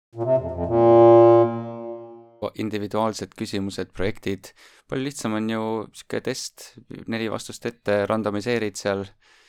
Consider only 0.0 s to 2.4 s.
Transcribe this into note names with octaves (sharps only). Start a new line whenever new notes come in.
A#2
C3
F2
F2
A#2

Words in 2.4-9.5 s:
individuaalsed küsimused, projektid, palju lihtsam on ju niisugune test, neli vastust ette, randomiseerid seal.